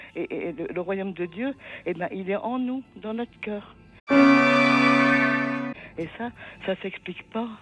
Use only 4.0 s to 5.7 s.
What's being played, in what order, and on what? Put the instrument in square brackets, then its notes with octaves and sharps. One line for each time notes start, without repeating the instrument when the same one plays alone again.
[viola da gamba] C#3 B3 B4 [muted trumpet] A3 [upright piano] C#4 [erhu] D6